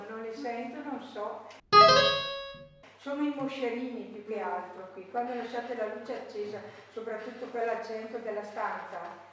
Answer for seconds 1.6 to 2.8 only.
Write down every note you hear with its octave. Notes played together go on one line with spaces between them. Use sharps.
G#4
E5
C5
C#5